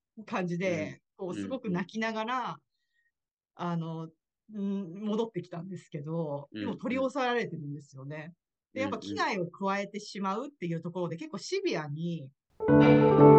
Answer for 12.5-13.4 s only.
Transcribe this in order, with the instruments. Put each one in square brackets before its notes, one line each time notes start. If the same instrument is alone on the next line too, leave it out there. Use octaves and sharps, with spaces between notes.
[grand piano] A4
[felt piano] D3 A3 D4 [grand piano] B4
[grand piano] B4
A4
G4
[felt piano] D3 A3 D4 [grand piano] A4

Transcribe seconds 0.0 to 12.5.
感じで、こうすごく泣きながら、あの、うん戻ってきたんですけど、でも取り押さえられてるんですよね。で、やっぱ危害を加えてしまうっていうところで結構シビアに、